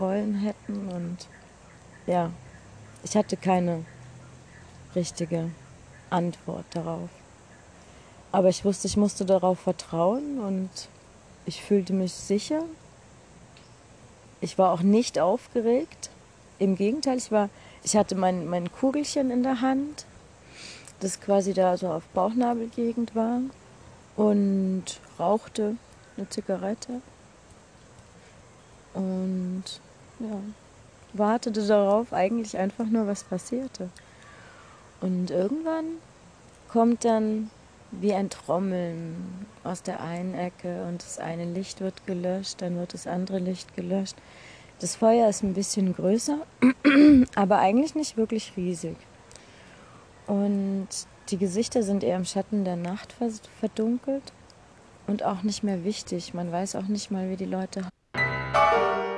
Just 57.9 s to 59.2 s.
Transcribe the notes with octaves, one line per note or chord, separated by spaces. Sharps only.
C2 B6
D5 E5 F#5 G#5 C#6 D6
G3 A#4